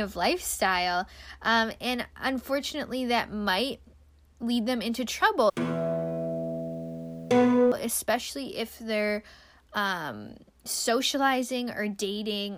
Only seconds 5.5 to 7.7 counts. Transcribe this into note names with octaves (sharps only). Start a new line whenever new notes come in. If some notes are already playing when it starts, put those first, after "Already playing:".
E2
B3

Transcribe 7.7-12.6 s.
especially if they're um, socializing or dating